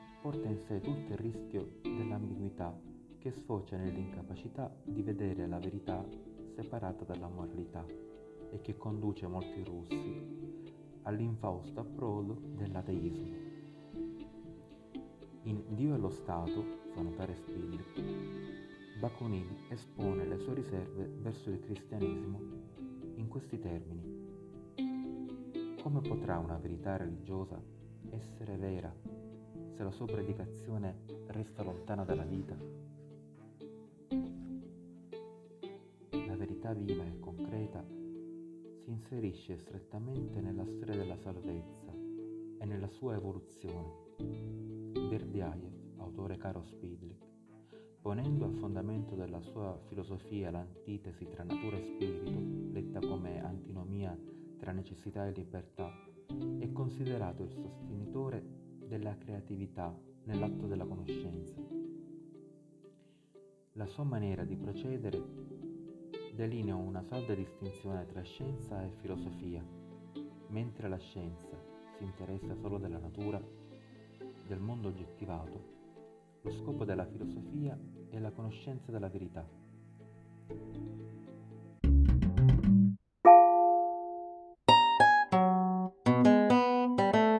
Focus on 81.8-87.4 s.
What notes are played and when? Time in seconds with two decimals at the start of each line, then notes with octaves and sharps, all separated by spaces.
81.84 C#2
82.05 D1 B1
82.22 F2 F#3
82.37 C3
82.49 A1 E4
82.63 A2 G3
83.25 F4 G#4 F5 A5
84.68 A#5
85.00 G#5
85.32 F#3
86.06 B2
86.25 G#3
86.50 B3
86.98 G3
87.13 A3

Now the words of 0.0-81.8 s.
porta in sé tutto il rischio dell'ambiguità che sfocia nell'incapacità di vedere la verità separata dalla moralità e che conduce molti russi all'infausto approdo dell'ateismo. In Dio e lo Stato, fa notare Spidler, Bakunin espone le sue riserve verso il cristianesimo in questi termini. Come potrà una verità religiosa essere vera se la sua predicazione resta lontana dalla vita? La verità viva e concreta si inserisce strettamente nella storia della salvezza e nella sua evoluzione. Berdiaev, autore caro Spidlick, ponendo a fondamento della sua filosofia l'antitesi tra natura e spirito, letta come antinomia tra necessità e libertà, è considerato il sostenitore della creatività nell'atto della conoscenza. La sua maniera di procedere delinea una salda distinzione tra scienza e filosofia, mentre la scienza si interessa solo della natura, del mondo oggettivato lo scopo della filosofia è la conoscenza della verità.